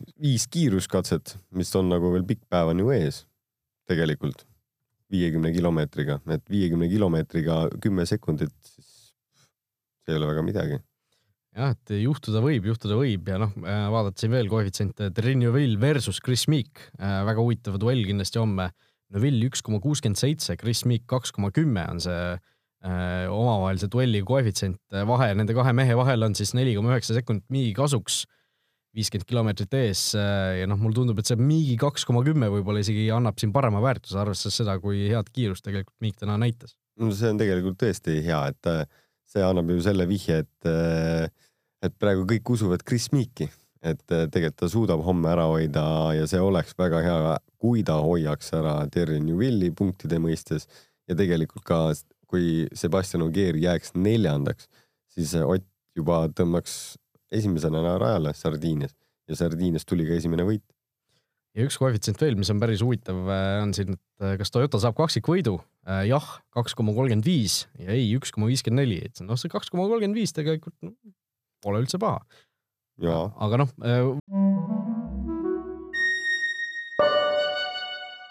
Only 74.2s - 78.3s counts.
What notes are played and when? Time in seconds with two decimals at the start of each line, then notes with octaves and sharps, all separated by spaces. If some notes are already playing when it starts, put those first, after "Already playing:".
74.30 G3
74.56 E3
74.68 A3
74.84 A#3
75.06 C2
75.26 E4
75.44 F#4
75.93 A#6
76.99 D5 F#5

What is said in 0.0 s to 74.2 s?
viis kiiruskatset, mis on nagu veel pikk päev on ju ees tegelikult viiekümne kilomeetriga, et viiekümne kilomeetriga kümme sekundit, siis see ei ole väga midagi. jah, et juhtuda võib, juhtuda võib ja noh, äh, vaadata siin veel koefitsiente, Trinoville versus Chris Meek, äh, väga huvitav duell kindlasti homme. Neville üks koma kuuskümmend seitse, Chris Meek kaks koma kümme on see äh, omavahelise duelli koefitsient, vahe nende kahe mehe vahel on siis neli koma üheksa sekundit Meegi kasuks viiskümmend kilomeetrit ees ja noh, mulle tundub, et see Miigi kaks koma kümme võib-olla isegi annab siin parema väärtuse, arvestades seda, kui head kiirust tegelikult Miik täna näitas. no see on tegelikult tõesti hea, et äh, see annab ju selle vihje, et, äh, et praegu kõik usuvad Chris Meeki, et äh, tegelikult ta suudab homme ära hoida ja see oleks väga hea, kui ta hoiaks ära Terry Newvilli punktide mõistes ja tegelikult ka, kui Sebastian Ogier jääks neljandaks, siis Ott juba tõmbaks esimesena rajale Sardiinias ja Sardiinias tuli ka esimene võit. ja üks koefitsient veel, mis on päris huvitav, äh, on siin, et äh, kas Toyota saab kaksikvõidu? Äh, jah, kaks koma kolmkümmend viis ja ei, üks koma viiskümmend neli, et noh, see kaks koma kolmkümmend viis tegelikult no, pole üldse paha. aga noh,